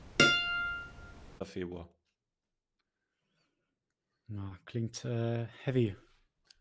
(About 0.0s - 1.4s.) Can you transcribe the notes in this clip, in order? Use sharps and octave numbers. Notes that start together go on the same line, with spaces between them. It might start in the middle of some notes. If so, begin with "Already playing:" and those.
F5